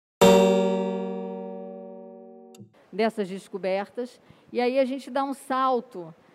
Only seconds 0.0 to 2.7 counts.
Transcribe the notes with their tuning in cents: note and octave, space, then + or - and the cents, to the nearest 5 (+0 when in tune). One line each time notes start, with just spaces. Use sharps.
F#3 +40 A#3 +0 G4 +0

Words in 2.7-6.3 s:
dessas descobertas, e aí a gente dá um salto.